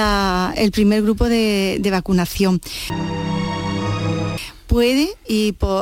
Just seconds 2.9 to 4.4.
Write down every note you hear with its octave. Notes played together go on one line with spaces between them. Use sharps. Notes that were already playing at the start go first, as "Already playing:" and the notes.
Already playing: G2 E3 A#5
C#6
G#2 E3 D#6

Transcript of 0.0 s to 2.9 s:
el primer grupo de vacunación